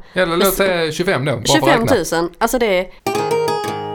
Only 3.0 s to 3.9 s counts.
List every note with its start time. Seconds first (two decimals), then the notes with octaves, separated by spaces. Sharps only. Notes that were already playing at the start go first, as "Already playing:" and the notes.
3.06 G4
3.15 G#2 D#3 G#4
3.31 A#4
3.48 G#4
3.64 G#2 D#3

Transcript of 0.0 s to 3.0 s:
Eller låt säga 25 då. bara för att 25 räkna. 000, alltså det